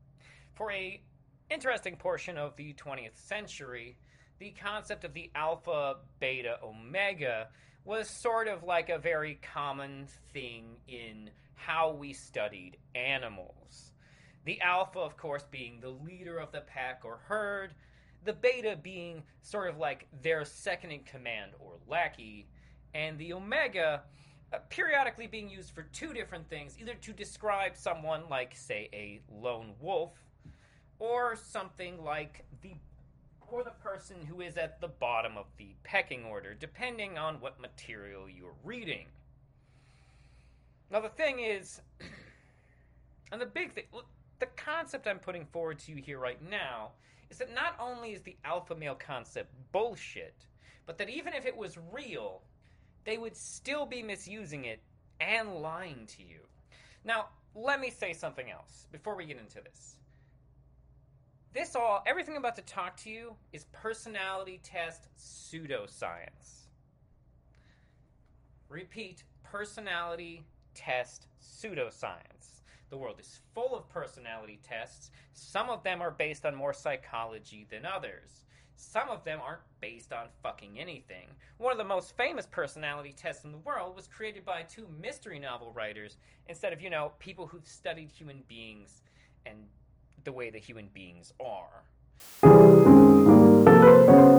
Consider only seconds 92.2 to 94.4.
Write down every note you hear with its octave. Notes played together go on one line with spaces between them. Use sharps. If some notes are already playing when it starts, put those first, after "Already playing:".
C3 E3 G3 C4 G#4
F#2 D#3 G#3 C4
G#2 D#3 G3 A#3
C3 F3 A#3 A4
B4
C5
C#3 F#3 B3 C#5
C5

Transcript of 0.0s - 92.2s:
for a interesting portion of the 20th century, the concept of the alpha, beta, omega was sort of like a very common thing in how we studied animals. The alpha, of course, being the leader of the pack or herd, the beta being sort of like their second in command or lackey, and the omega uh, periodically being used for two different things either to describe someone like, say, a lone wolf, or something like the or the person who is at the bottom of the pecking order, depending on what material you're reading. Now, the thing is, and the big thing, the concept I'm putting forward to you here right now is that not only is the alpha male concept bullshit, but that even if it was real, they would still be misusing it and lying to you. Now, let me say something else before we get into this. This all, everything I'm about to talk to you is personality test pseudoscience. Repeat, personality test pseudoscience. The world is full of personality tests. Some of them are based on more psychology than others. Some of them aren't based on fucking anything. One of the most famous personality tests in the world was created by two mystery novel writers instead of, you know, people who've studied human beings and the way that human beings are.